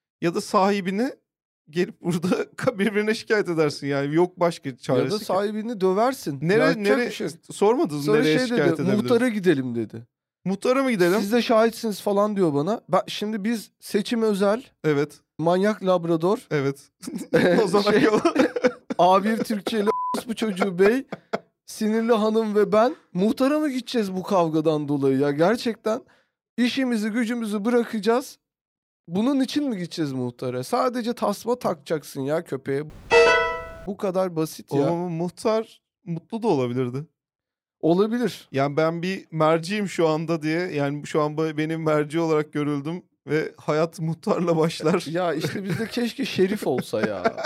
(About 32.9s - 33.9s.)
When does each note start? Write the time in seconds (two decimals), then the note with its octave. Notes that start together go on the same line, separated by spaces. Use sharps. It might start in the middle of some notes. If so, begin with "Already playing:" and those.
33.11 A#4 E5
33.26 B4